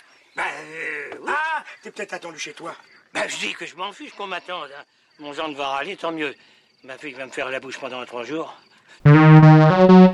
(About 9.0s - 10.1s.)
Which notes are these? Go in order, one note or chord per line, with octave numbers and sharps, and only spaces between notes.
D3
D#3
D#3
F#3
F#3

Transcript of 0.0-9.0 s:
Ben, euh, Ah, t'es peut-être attendu chez toi. Ben, je dis que je m'en fiche qu'on m'attende. hein. Mon gendre va râler, tant mieux. Ma fille va me faire la bouche pendant trois jours.